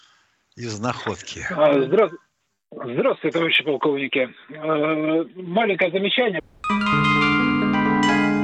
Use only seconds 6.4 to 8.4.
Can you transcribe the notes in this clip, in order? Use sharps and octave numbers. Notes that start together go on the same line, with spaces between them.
D#6
G#3 B5 D6
F6
C6 D#6
D3
C6 D#6
D3
D6 F6
B3
G#3
G5 B5
D3
B5
G#3 F5 G#5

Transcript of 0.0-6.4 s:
из Находки. А, здравствуйте. Здравствуйте, товарищи полковники. А, маленькое замечание,